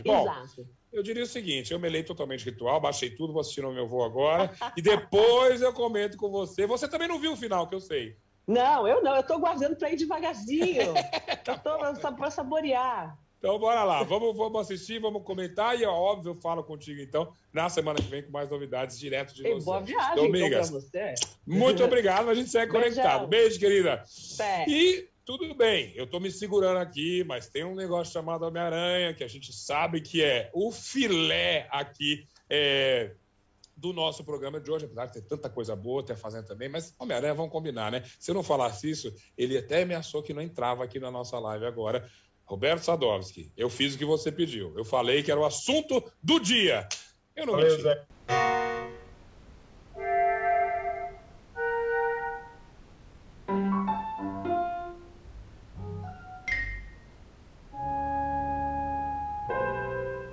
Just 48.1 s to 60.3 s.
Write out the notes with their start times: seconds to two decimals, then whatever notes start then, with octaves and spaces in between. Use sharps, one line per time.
48.29 A#2 B3 F#4 A#4 C6 C#6
49.94 G4 A4 E5 F5
51.55 A#4 G5 A#5 F#6
53.48 G3
53.72 C#6
53.87 A5
54.18 G2
54.45 F4
55.24 G#1
55.76 G2 E3 G#4
56.04 F#5 F6
56.48 G1 A#6 C7
57.74 D2 G#2 C#4 G#5
59.49 B1 E3 A3 G4 B4 C5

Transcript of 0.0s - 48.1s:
Bom, Exato. eu diria o seguinte, eu me elei totalmente ritual, baixei tudo, vou assistir no meu voo agora, e depois eu comento com você. Você também não viu o final, que eu sei. Não, eu não, eu tô guardando para ir devagarzinho. eu tô para saborear. Então, bora lá, vamos, vamos assistir, vamos comentar e, óbvio, eu falo contigo, então, na semana que vem com mais novidades direto de você. Boa viagem, Domingas. Então, você. Muito obrigado, a gente segue conectado. Beijo, querida. É. E tudo bem, eu tô me segurando aqui, mas tem um negócio chamado Homem-Aranha, que a gente sabe que é o filé aqui é, do nosso programa de hoje, apesar de ter tanta coisa boa, ter fazendo também, mas Homem-Aranha, vamos combinar, né? Se eu não falasse isso, ele até ameaçou que não entrava aqui na nossa live agora. Roberto Sadovski, eu fiz o que você pediu. Eu falei que era o assunto do dia. Eu não Valeu, menti. Zé.